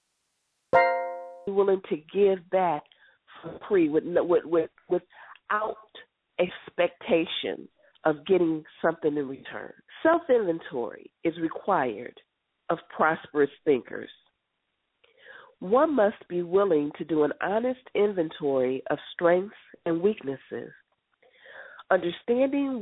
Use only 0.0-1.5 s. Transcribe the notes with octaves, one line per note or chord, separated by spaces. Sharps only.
C5 F5 A#5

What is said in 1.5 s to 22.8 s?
willing to give back for free with, with, with, without expectation of getting something in return. Self-inventory is required of prosperous thinkers. One must be willing to do an honest inventory of strengths and weaknesses. Understanding